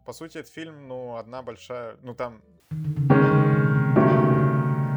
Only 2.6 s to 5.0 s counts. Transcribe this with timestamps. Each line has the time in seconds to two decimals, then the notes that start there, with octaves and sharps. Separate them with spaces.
2.71 D#3
2.84 D3
2.97 C#3
3.09 C3 D#3 G#3 C#4
3.26 D3
3.32 C#3
3.53 B2
3.65 B2
3.75 C3
3.96 G2 C3 D#3 F#3 A3 C#4
4.07 C#3
4.18 C3
4.34 C#3
4.38 D3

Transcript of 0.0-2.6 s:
По сути, этот фильм, ну, одна большая, ну там